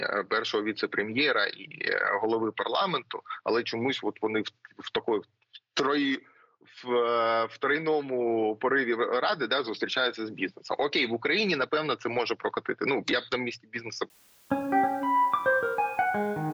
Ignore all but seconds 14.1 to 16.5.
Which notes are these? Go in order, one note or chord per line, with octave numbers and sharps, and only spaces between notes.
C#4
G4
C#4
B5
D6
C5
A#4
G#5
F#5
G#3
D#3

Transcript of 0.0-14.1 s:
е, першого віце-прем'єра і е, голови парламенту, але чомусь от вони в, в такої трої в, е, в тройному пориві ради да, зустрічаються з бізнесом. Окей, в Україні напевно це може прокатити. Ну я б на місці бізнесу